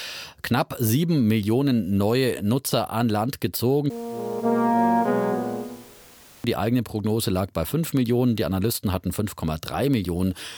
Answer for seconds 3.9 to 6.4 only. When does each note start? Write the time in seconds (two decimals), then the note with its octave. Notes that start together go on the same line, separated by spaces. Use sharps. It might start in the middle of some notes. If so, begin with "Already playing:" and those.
Already playing: A#3
4.12 A#2 G#3
4.42 B2 G#3 A#3
4.72 A#2 F#3
5.04 B2 F#3 G#3 B3
5.35 A#2 G#3